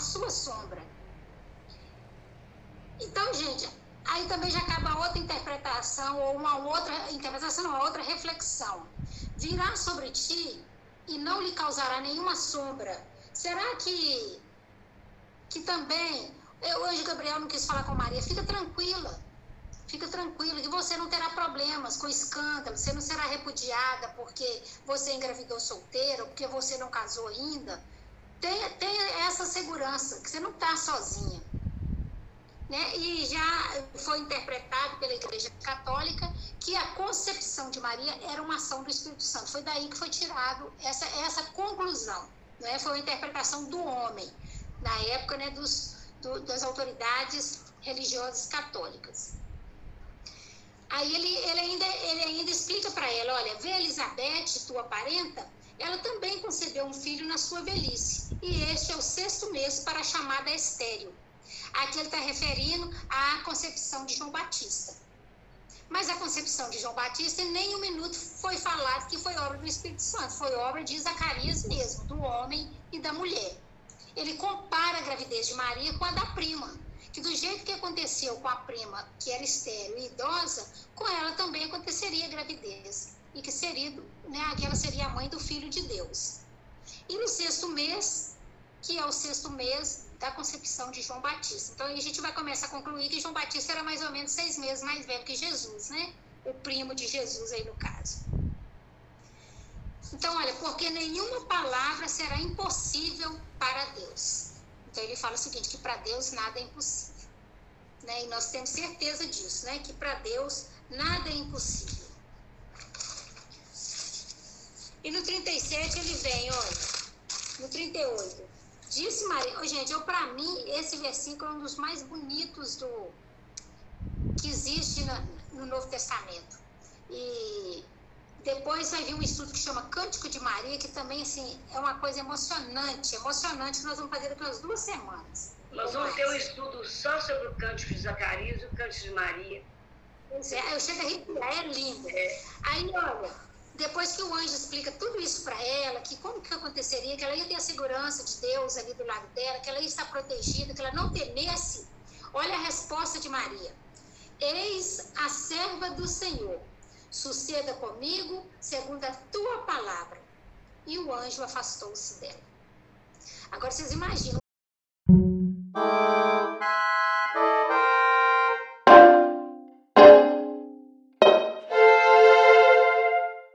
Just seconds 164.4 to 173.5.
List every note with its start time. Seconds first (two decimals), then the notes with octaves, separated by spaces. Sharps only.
165.09 F#3
165.75 G#3 A3 E4 G5 D6
166.61 E5 G#5 C6 F#6
167.35 E4 A4 D5 D#5
167.70 A#4 C5 G5
168.87 C4 D4 F4
169.96 C4 D4 G#4
171.22 D#5
171.71 A4 C5 F5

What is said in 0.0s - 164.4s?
sua sombra. Então, gente, Aí também já acaba outra interpretação, ou uma outra interpretação, uma outra reflexão. Virá sobre ti e não lhe causará nenhuma sombra. Será que, que também, eu, hoje Gabriel não quis falar com Maria, fica tranquila, fica tranquila, que você não terá problemas com escândalo, você não será repudiada porque você engravidou solteira, ou porque você não casou ainda. Tenha, tenha essa segurança, que você não está sozinha né? E já foi interpretado pela Igreja Católica que a concepção de Maria era uma ação do Espírito Santo. Foi daí que foi tirado essa, essa conclusão. Né? Foi uma interpretação do homem, na época né, dos, do, das autoridades religiosas católicas. Aí ele, ele, ainda, ele ainda explica para ela: olha, vê Elizabeth, tua parenta, ela também concebeu um filho na sua velhice, e este é o sexto mês para a chamada estéreo Aqui ele está referindo à concepção de João Batista. Mas a concepção de João Batista, em nenhum minuto foi falado que foi obra do Espírito Santo, foi obra de Zacarias mesmo, do homem e da mulher. Ele compara a gravidez de Maria com a da prima, que do jeito que aconteceu com a prima, que era estéril e idosa, com ela também aconteceria a gravidez, e que seria, né, que ela seria a mãe do filho de Deus. E no sexto mês, que é o sexto mês da concepção de João Batista. Então a gente vai começar a concluir que João Batista era mais ou menos seis meses mais velho que Jesus, né? O primo de Jesus aí no caso. Então, olha, porque nenhuma palavra será impossível para Deus. Então ele fala o seguinte, que para Deus nada é impossível. Né? E nós temos certeza disso, né? Que para Deus nada é impossível. E no 37 ele vem, olha, no 38. Disse Maria, oh, gente, eu para mim esse versículo é um dos mais bonitos do que existe no, no Novo Testamento. E depois vai vir um estudo que chama Cântico de Maria, que também assim é uma coisa emocionante, emocionante que nós vamos fazer daqui umas duas semanas. Nós vamos ter um estudo só sobre o Cântico de Zacarias e o Cântico de Maria. É, eu chego a arrepiar, é lindo. É. Aí, olha, depois que o anjo explica tudo isso para ela, que como que aconteceria, que ela ia ter a segurança de Deus ali do lado dela, que ela ia estar protegida, que ela não temesse, olha a resposta de Maria. Eis a serva do Senhor, suceda comigo segundo a tua palavra. E o anjo afastou-se dela. Agora vocês imaginam